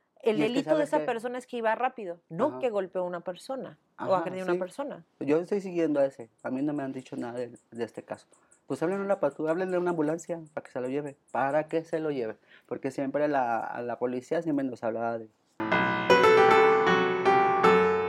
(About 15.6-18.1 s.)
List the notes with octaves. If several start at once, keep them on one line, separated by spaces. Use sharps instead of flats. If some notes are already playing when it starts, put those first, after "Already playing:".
Already playing: B1 A2
B1
F#3 B4
A4
G4
C#2 A4
F#3 F#4
C#2 G4
F#2 A4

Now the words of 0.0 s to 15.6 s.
el Y es que delito de esa que- persona es que iba rápido, no Ajá. que golpeó a una persona o Ajá, agredió a sí. una persona. Yo estoy siguiendo a ese. A mí no me han dicho nada de, de este caso. Pues háblenle a una patrulla, háblenle a una ambulancia para que se lo lleve. Para que se lo lleve. Porque siempre la, a la policía siempre nos habla de.